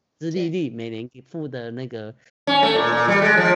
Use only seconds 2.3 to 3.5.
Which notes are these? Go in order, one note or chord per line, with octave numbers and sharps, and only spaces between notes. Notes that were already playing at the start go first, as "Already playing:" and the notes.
C#4
A3
A#2
A#2
G3
G#3
F3